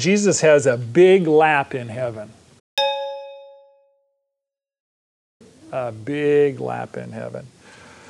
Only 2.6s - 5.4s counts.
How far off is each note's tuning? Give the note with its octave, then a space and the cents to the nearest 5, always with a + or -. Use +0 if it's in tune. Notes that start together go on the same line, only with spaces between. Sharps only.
C#5 +0 G#5 +30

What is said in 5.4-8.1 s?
A big lap in heaven.